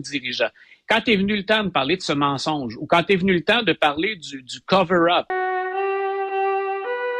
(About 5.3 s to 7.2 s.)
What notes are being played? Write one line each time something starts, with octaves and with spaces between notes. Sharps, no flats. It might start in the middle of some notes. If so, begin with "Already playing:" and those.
Already playing: F#4
G4
G4
B4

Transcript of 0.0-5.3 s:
dirigeants. Quand est venu le temps de parler de ce mensonge, ou quand est venu le temps de parler du, du cover-up